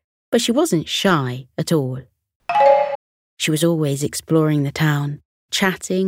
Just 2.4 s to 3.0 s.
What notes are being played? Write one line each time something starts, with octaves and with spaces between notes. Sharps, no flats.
F5
G#5
C#5
D5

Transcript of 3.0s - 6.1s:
She was always exploring the town, chatting